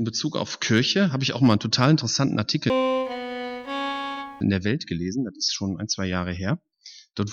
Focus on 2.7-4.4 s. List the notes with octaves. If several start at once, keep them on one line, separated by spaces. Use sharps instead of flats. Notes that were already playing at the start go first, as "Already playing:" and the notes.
Already playing: C4
B3
C#4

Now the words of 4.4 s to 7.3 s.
in der Welt gelesen, das ist schon ein, zwei Jahre her. Dort